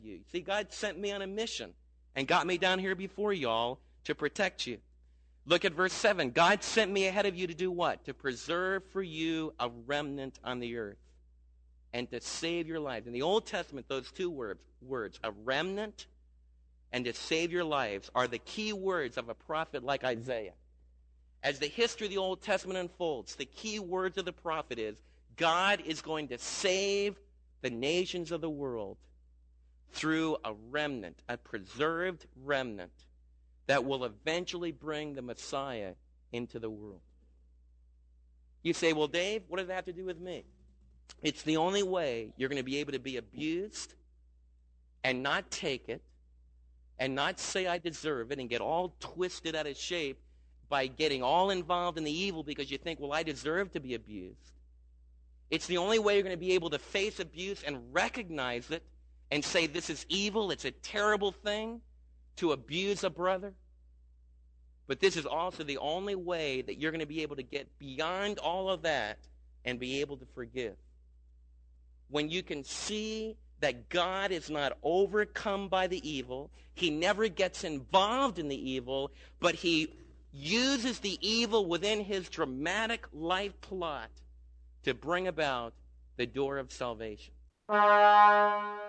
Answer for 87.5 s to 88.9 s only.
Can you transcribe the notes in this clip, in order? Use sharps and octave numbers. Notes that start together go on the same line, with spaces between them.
G#3